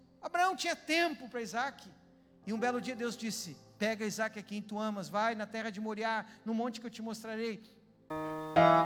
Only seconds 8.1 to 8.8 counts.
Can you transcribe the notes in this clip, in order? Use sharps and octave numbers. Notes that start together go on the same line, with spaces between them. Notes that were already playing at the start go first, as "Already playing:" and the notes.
Already playing: D#3
E3 D#5 F5